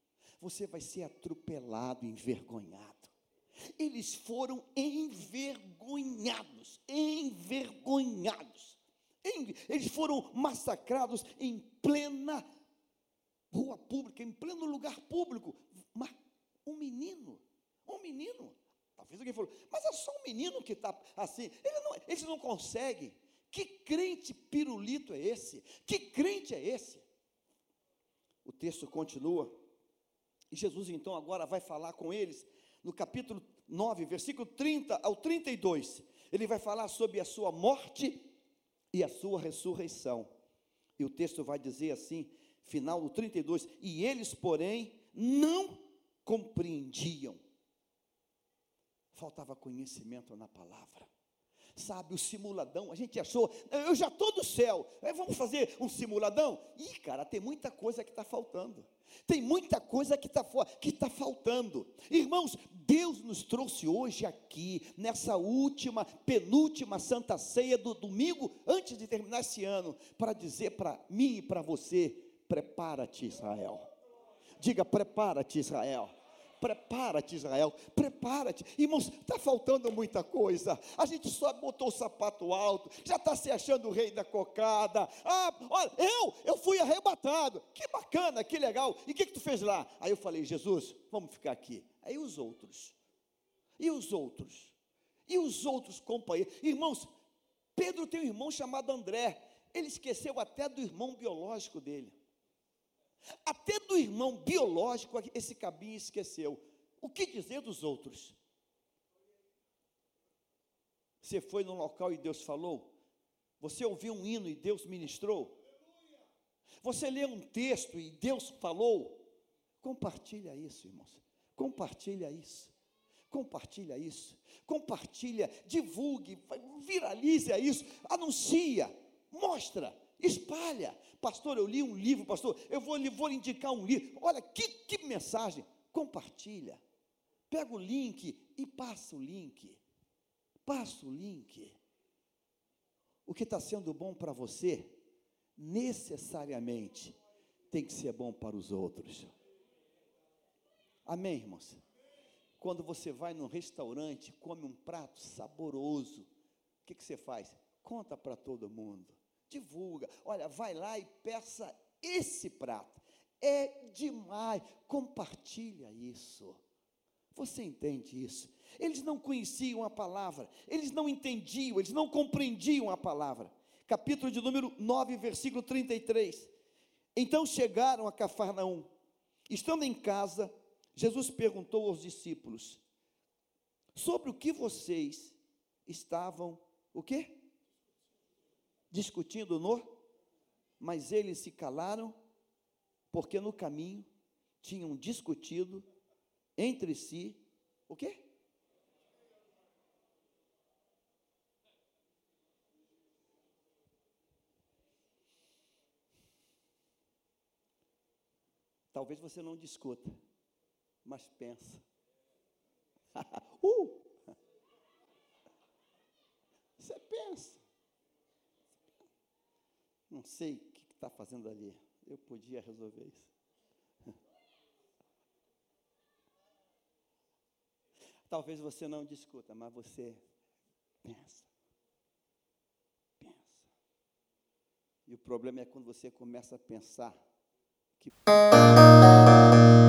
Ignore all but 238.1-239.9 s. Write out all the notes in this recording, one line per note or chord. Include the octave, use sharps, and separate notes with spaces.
G#3
A#2 D4
A#2 D#4
F#3
A#2
A#2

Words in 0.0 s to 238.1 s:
você vai ser atropelado, envergonhado. Eles foram envergonhados, envergonhados. Eles foram massacrados em plena rua pública, em pleno lugar público. Um menino, um menino Talvez alguém falou, mas é só um menino que está assim. Ele não, eles não conseguem. Que crente pirulito é esse? Que crente é esse? O texto continua. E Jesus então agora vai falar com eles no capítulo 9, versículo 30 ao 32. Ele vai falar sobre a sua morte e a sua ressurreição. E o texto vai dizer assim, final do 32, e eles, porém, não compreendiam faltava conhecimento na palavra. Sabe, o simuladão, a gente achou, eu já estou do céu, vamos fazer um simuladão? Ih, cara, tem muita coisa que está faltando. Tem muita coisa que está que tá faltando. Irmãos, Deus nos trouxe hoje aqui, nessa última, penúltima Santa Ceia do domingo, antes de terminar esse ano, para dizer para mim e para você: prepara-te, Israel. Diga, prepara-te, Israel. Prepara-te, Israel, prepara-te. Irmãos, está faltando muita coisa. A gente só botou o sapato alto, já está se achando o rei da cocada. Ah, olha, eu, eu fui arrebatado. Que bacana, que legal. E o que, que tu fez lá? Aí eu falei, Jesus, vamos ficar aqui. Aí os outros. E os outros? E os outros companheiros? Irmãos, Pedro tem um irmão chamado André. Ele esqueceu até do irmão biológico dele. Até do irmão biológico, esse cabinho esqueceu. O que dizer dos outros? Você foi no local e Deus falou? Você ouviu um hino e Deus ministrou? Você leu um texto e Deus falou? Compartilha isso, irmãos. Compartilha isso. Compartilha isso. Compartilha, divulgue, viralize isso, anuncia, mostra espalha. Pastor, eu li um livro, pastor, eu vou, vou lhe indicar um livro. Olha, que, que mensagem. Compartilha. Pega o link e passa o link. Passa o link. O que está sendo bom para você, necessariamente, tem que ser bom para os outros. Amém, irmãos? Quando você vai num restaurante, come um prato saboroso, que, que você faz? Conta para todo mundo, divulga. Olha, vai lá e peça esse prato. É demais. Compartilha isso. Você entende isso? Eles não conheciam a palavra, eles não entendiam, eles não compreendiam a palavra. Capítulo de número 9, versículo 33. Então chegaram a Cafarnaum. Estando em casa, Jesus perguntou aos discípulos: Sobre o que vocês estavam o quê? Discutindo no? Mas eles se calaram, porque no caminho tinham discutido entre si o quê? Talvez você não discuta, mas pensa. uh! Você pensa. Não sei o que está fazendo ali. Eu podia resolver isso. Talvez você não discuta, mas você pensa. Pensa. E o problema é quando você começa a pensar que